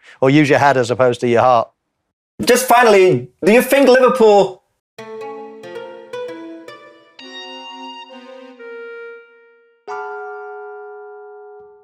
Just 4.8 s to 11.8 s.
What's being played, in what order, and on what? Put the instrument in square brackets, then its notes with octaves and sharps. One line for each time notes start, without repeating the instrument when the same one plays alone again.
[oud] A3
C#4
F3
A#4
B4
E4
D5
[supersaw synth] C4 F#4 [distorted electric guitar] A#5
[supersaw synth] B3 C4 C5
[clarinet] A#4
[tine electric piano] G#4 F#5 A5 B5 D6 F6